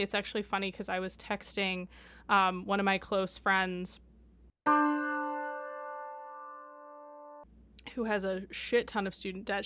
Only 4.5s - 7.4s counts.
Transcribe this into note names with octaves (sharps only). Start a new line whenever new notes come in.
D4 C5